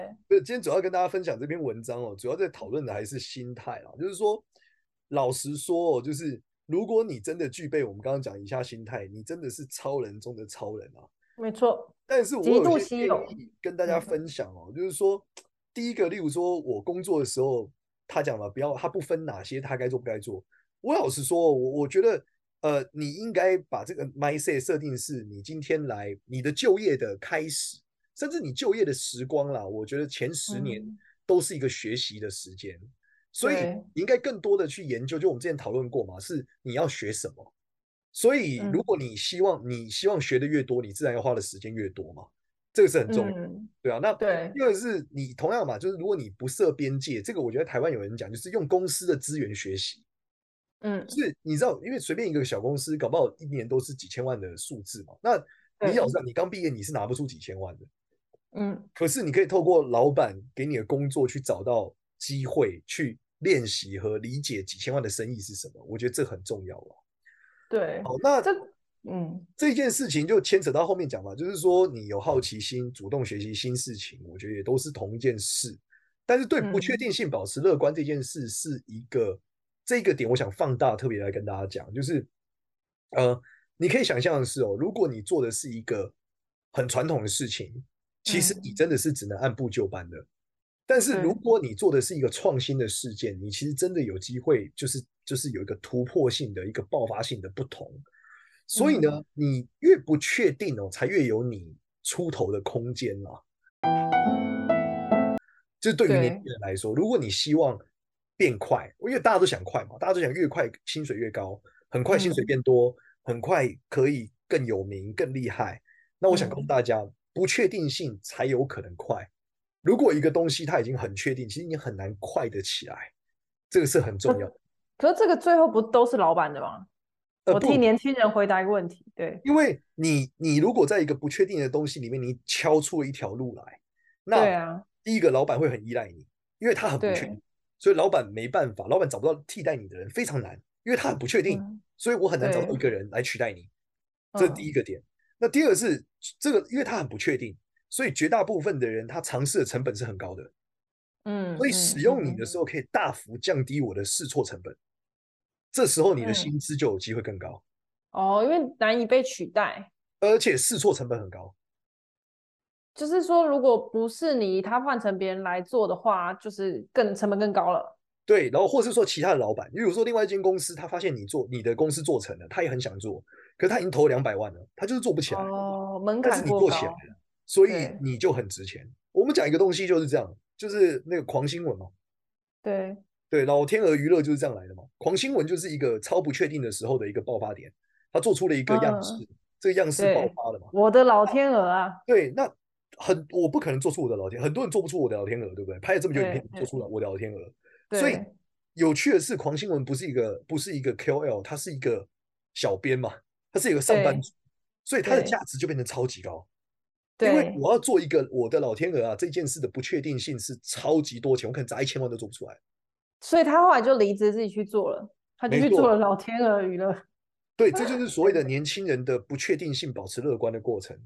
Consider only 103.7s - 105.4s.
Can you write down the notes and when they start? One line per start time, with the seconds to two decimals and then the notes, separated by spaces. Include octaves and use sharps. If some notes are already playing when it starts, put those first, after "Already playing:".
103.84 E3 G5
104.12 F#5
104.26 A3 C4
104.68 E3 E5
105.11 A3 C4 E5